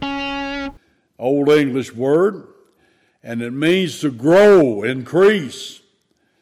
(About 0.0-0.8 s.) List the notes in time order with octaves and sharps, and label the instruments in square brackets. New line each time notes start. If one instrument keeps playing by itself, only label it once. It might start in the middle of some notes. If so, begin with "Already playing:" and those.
[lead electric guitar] C#4